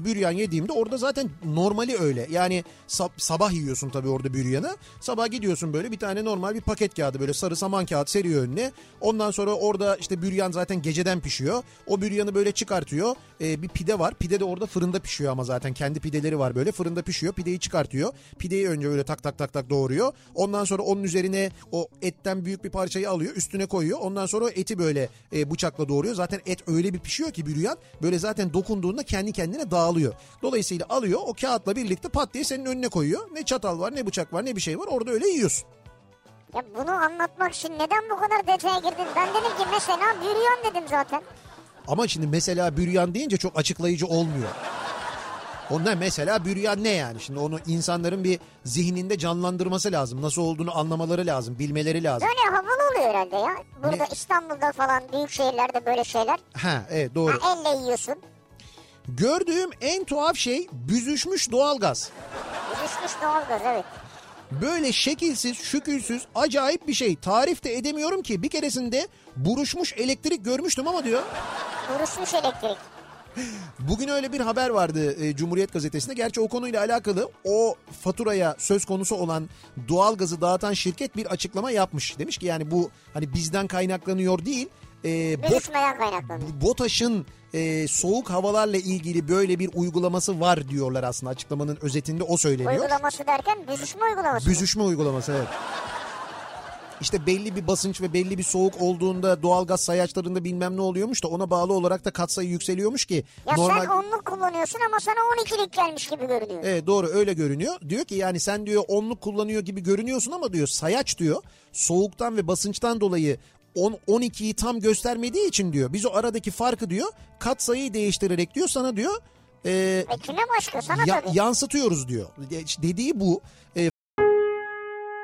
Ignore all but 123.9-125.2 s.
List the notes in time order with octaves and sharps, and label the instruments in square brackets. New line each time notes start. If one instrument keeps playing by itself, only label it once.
[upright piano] G#4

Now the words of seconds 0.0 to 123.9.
büryan yediğimde orada zaten normali öyle. Yani sab- sabah yiyorsun tabii orada büryanı. Sabah gidiyorsun böyle bir tane normal bir paket kağıdı böyle sarı saman kağıt seriyor önüne. Ondan sonra orada işte büryan zaten geceden pişiyor. O büryanı böyle çıkartıyor. Ee, bir pide var. Pide de orada fırında pişiyor ama zaten kendi pideleri var böyle. Fırında pişiyor. Pideyi çıkartıyor. Pideyi önce böyle tak tak tak tak doğruyor. Ondan sonra onun üzerine o etten büyük bir parçayı alıyor. Üstüne koyuyor. Ondan sonra eti böyle e, bıçakla doğruyor. Zaten et öyle bir pişiyor ki büryan böyle zaten dokunduğunda kendi kendine dağılıyor. Dolayısıyla alıyor o kağıtla birlikte pat diye senin önüne koyuyor. Ne çatal var ne bıçak var ne bir şey var. Orada öyle yiyorsun. Ya bunu anlatmak için neden bu kadar detaya girdin? Ben dedim ki mesela büryan dedim zaten. Ama şimdi mesela büryan deyince çok açıklayıcı olmuyor. Onlar mesela büryan ne yani? Şimdi onu insanların bir zihninde canlandırması lazım. Nasıl olduğunu anlamaları lazım, bilmeleri lazım. Böyle havalı oluyor herhalde ya. Burada Ne? İstanbul'da falan büyük şehirlerde böyle şeyler. Ha evet doğru. Ha, elle yiyorsun. Gördüğüm en tuhaf şey büzüşmüş doğalgaz. Düşmüş doğalgaz evet. Böyle şekilsiz, şükülsüz, acayip bir şey. Tarif de edemiyorum ki. Bir keresinde buruşmuş elektrik görmüştüm ama diyor. Duruşmuş elektrik. Bugün öyle bir haber vardı e, Cumhuriyet Gazetesi'nde. Gerçi o konuyla alakalı o faturaya söz konusu olan doğalgazı dağıtan şirket bir açıklama yapmış. Demiş ki yani bu hani bizden kaynaklanıyor değil. E, BOT. BOTAŞ'ın e, soğuk havalarla ilgili böyle bir uygulaması var diyorlar aslında açıklamanın özetinde o söyleniyor. Uygulaması derken büzüşme uygulaması. Büzüşme uygulaması evet. İşte belli bir basınç ve belli bir soğuk olduğunda doğalgaz sayaçlarında bilmem ne oluyormuş da ona bağlı olarak da katsayı yükseliyormuş ki. Ya normal... sen onluk kullanıyorsun ama sana 12'lik gelmiş gibi görünüyor. Evet doğru öyle görünüyor. Diyor ki yani sen diyor onluk kullanıyor gibi görünüyorsun ama diyor sayaç diyor soğuktan ve basınçtan dolayı 10 12'yi tam göstermediği için diyor biz o aradaki farkı diyor katsayıyı değiştirerek diyor sana diyor e, E kime başka sana ya- tabii. yansıtıyoruz diyor. De- Dediği bu. E,